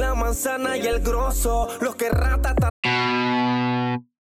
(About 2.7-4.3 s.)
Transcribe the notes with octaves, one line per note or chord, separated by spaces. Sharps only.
B2